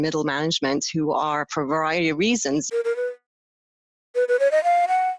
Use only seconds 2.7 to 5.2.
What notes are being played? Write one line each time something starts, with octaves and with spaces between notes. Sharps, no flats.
A#4
A#4
B4
B4
B4
C#5
D#5
F5
F#5